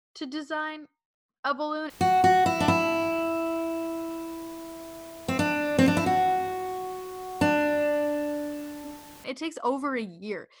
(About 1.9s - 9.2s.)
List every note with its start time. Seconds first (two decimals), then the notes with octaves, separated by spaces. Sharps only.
2.01 F#4
2.24 F#4
2.46 E4
2.60 D4
2.68 E4
5.28 C4
5.39 D4
5.79 C4
5.88 D4
5.97 E4
6.06 F#4
7.41 D4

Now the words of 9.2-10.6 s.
It takes over a year.